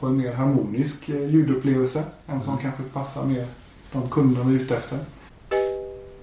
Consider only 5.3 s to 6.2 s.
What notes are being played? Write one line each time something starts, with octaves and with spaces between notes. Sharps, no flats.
G4 B4 D#5 G#5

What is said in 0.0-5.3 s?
på en mer harmonisk ljudupplevelse. En som kanske passar mer de kunderna vi är ute efter.